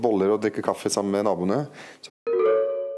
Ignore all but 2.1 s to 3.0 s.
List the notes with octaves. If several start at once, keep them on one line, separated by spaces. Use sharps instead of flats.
A#4
F#4
A4
C#5